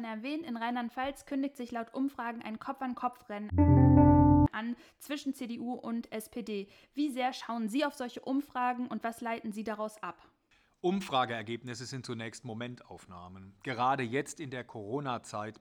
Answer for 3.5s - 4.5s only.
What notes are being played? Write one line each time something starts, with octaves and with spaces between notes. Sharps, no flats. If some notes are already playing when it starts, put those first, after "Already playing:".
Already playing: F2
D4
C3
C4
G1 D4